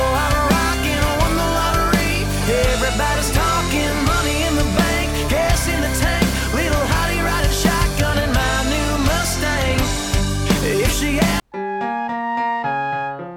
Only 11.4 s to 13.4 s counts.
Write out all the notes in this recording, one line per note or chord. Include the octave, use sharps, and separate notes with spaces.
G3 G#5
A#3
A#3 A#5
A#3
C#3 G#5
C#3
F3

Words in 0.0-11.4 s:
I'm I won the lottery. Everybody's talking, money in the bank, gas in the tank, little hottie riding shotgun in my new Mustang. If she